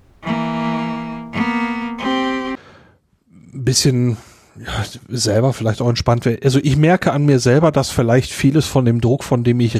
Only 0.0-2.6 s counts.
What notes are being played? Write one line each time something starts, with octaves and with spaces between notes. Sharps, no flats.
E3 A#3
A#3 B3
C4 G4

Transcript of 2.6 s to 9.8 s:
ein bisschen ja, selber vielleicht auch entspannt wäre. Also ich merke an mir selber, dass vielleicht vieles von dem Druck, von dem ich